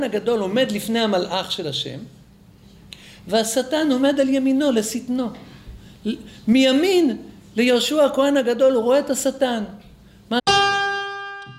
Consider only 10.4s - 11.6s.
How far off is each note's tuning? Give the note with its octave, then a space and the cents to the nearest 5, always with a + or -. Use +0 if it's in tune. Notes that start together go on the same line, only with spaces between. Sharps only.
G4 +30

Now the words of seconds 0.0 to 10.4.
הגדול עומד לפני המלאך של השם והשטן עומד על ימינו לשטנו. מימין ליהושע הכהן הגדול הוא רואה את השטן. מה